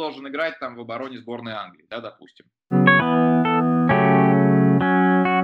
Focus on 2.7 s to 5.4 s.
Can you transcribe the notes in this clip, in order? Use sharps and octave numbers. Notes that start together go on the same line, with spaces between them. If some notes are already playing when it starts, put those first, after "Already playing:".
Already playing: C#3 F#3 B3
C#5
E3 B3 B4
A4
C#3 F#3 A3 C#4 G4
F#3 C#4
F#4